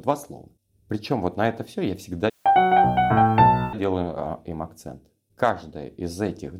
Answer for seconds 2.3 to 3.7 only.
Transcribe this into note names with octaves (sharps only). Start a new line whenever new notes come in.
G5
F#3 F#5
F#5
G5
B1
F#5
A2
G5
B1 A5